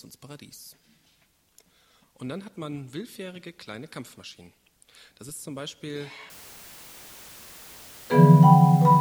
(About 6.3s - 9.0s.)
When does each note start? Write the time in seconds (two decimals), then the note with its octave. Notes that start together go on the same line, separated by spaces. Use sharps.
8.10 D3 E3 F3 B3 G#4 B4
8.43 F#5 G5 B5
8.81 B4 B5